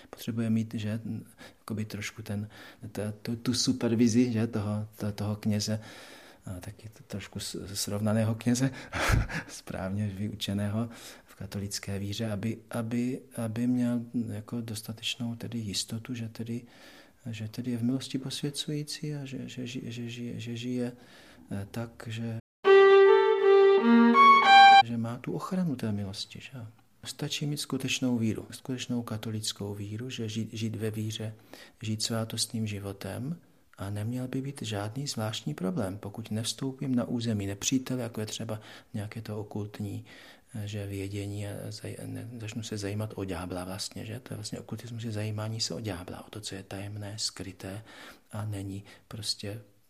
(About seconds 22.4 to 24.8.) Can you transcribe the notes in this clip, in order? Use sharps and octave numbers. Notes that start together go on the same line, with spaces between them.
G4
A4
G4
A#3
C#6
G5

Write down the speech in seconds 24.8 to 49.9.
že má tu ochranu té milosti. Že? Stačí mít skutečnou víru, skutečnou katolickou víru, že žít, žít ve víře, žít svátostným životem a neměl by být žádný zvláštní problém, pokud nevstoupím na území nepřítele, jako je třeba nějaké to okultní že vědění a zaj, ne, začnu se zajímat o ďábla vlastně, že to je vlastně okultismus je zajímání se o ďábla, o to, co je tajemné, skryté a není prostě